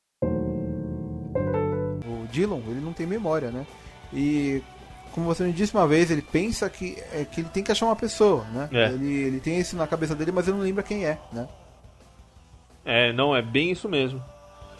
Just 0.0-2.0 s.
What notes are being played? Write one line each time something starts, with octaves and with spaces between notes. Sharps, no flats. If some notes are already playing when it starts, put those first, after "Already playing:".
E1 D#2 D#3 F#3 A3 C5
G1 G2 F#3 C5
B4
A4
B4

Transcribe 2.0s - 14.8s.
O Dillon, ele não tem memória, né? E como você me disse uma vez, ele pensa que, é, que ele tem que achar uma pessoa, né? É. Ele, ele tem isso na cabeça dele, mas ele não lembra quem é, né? É, não, é bem isso mesmo.